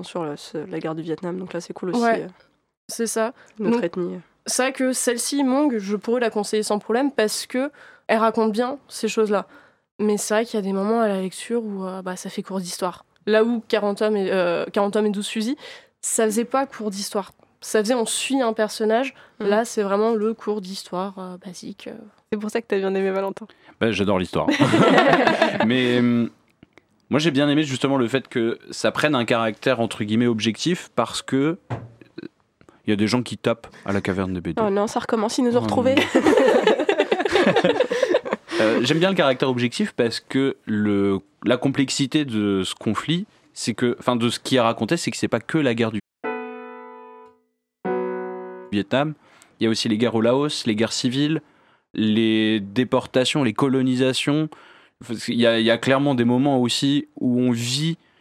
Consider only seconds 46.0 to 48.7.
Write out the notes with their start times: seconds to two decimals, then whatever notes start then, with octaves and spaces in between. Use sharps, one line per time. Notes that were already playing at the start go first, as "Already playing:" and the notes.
46.24 B3 A4 B4
47.85 F#3 B3